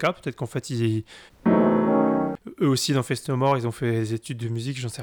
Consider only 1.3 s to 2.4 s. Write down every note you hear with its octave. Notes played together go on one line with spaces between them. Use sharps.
E2 C3 F#3 A3 D#4
D#3 C#4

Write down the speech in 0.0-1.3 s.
cas, peut-être qu'en fait ils,